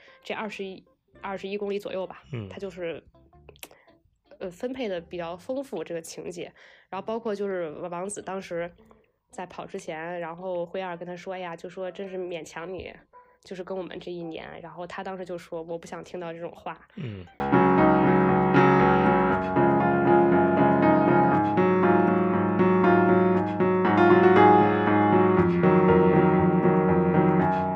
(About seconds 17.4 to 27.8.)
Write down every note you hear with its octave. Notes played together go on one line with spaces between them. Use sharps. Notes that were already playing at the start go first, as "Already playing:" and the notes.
Already playing: C#2
C#3 F#3
C#2 D#4
C#3 F#3
C#2
C#3 F#3
C#2
C#3 F#3
F#2
C#3 F3 G#3
F#2 F4
C#3 F3 G#3
F#2
C#3 F3 G#3
F#2 D#4
C#3 F3 G#3
G#2
F#3
G#2 F4
F#3
G#2
F#3
G#2 F4
F#3
G#2
F#3
G#2 F#4
F4
F#3 F4
F#4
G#2 G#4
F#3
G#2
F#3
F2
D#3 F#3
F2 A#4
D#3 F#3
F2
D#3 F#3
F2
D#3 F#3
F#2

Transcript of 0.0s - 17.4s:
这二十一二十一公里左右吧，嗯他就是。呃，分配的比较丰富这个情节，然后包括就是王子当时在跑之前，然后灰二跟他说：“哎呀，就说真是勉强你，就是跟我们这一年。”然后他当时就说：“我不想听到这种话。”嗯